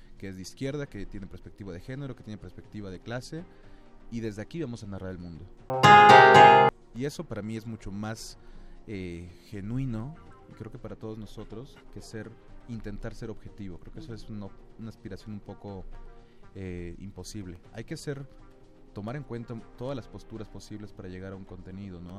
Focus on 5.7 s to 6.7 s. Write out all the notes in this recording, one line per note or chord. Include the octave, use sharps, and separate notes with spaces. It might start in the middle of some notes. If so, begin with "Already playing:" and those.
Already playing: C3
G#3 F4 G#4
C3 G4 A#4
C3 F4 G#4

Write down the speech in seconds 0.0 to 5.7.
que es de izquierda, que tiene perspectiva de género, que tiene perspectiva de clase, y desde aquí vamos a narrar el mundo.